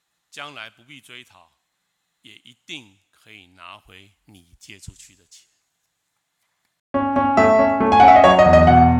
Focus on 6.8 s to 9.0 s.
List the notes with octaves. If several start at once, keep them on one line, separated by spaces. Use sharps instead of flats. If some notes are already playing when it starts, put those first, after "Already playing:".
C#4
C#4
A3 E5
C#4
A3
G#5
C#4 F#5
E5
D#5
F#3 C#5
D#5
E2
D#5
B2 F#5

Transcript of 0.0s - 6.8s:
将来不必追讨，也一定可以拿回你借出去的钱。